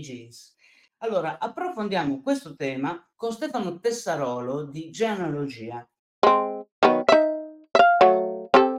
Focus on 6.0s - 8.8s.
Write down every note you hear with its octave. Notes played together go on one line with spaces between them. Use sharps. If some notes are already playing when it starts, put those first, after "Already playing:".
G#3 C4
D#3 F#3 B3
D#4 E5
E5 F5
F#3 A3
C4 G4 A4